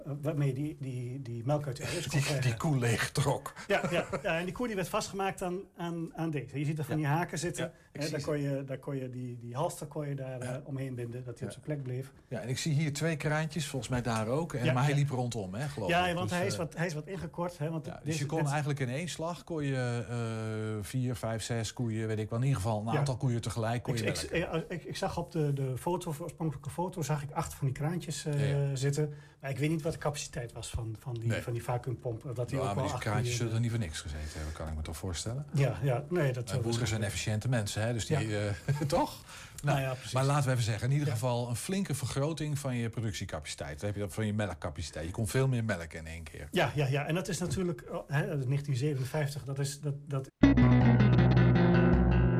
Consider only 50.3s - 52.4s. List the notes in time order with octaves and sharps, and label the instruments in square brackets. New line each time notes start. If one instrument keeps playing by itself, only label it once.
[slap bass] B1 C#4
B2 B3
B3
B1 A#3
B2 G#3
D#3
B1 F3
D#3
B2 F3
B1 F3
B2
B1
B2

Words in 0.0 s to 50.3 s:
waarmee die, die, die melk uit de kon Die, koe leeg trok. Ja, ja, ja, en die koe die werd vastgemaakt aan, aan, aan deze. Je ziet er van die haken zitten. Ja, Hè, daar, kon je, daar kon je die, die halster kon je daar omheen binden, dat hij op zijn plek bleef. Ja, en ik zie hier twee kraantjes, volgens mij daar ook. En, Ja, maar hij ja. liep rondom, hè, geloof Ja, ik. want Dus, hij, is wat, hij is wat ingekort. Hè, want ja, dus deze- je kon dit- eigenlijk in één slag kon je vier, vijf, zes koeien, weet ik wel. In ieder geval een Ja. aantal koeien tegelijk kon ik, je ik, ik, ik, zag op de, de foto, de oorspronkelijke foto, zag ik acht van die kraantjes eh, Ja, ja. zitten. Maar ik weet niet wat de capaciteit was van, van die, Nee. van die vacuümpomp. Dat die Ja, ook maar die kraantjes zullen er niet voor niks gezeten hebben, kan ik me toch voorstellen. Ja, ja, nee, dat Eh, zou boeren zijn efficiënte mensen, hè? Dus die, eh, toch? Nou, ja, precies. maar laten we even zeggen, in ieder geval een flinke vergroting van je productiecapaciteit. Dan heb je dat van je melkcapaciteit. Je kon veel meer melken in één keer. Ja, ja, ja, en dat is natuurlijk, hè, dat is 1957, dat is, dat, dat